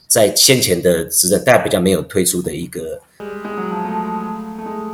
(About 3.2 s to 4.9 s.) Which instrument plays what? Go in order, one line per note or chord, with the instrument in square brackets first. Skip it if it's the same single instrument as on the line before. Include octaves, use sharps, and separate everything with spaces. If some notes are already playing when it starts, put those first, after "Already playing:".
Already playing: [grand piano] G3 G#3
G#3
F#3
F3
A3
A3
G#3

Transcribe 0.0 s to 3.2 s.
在先前的时代大家比较没有推出的一个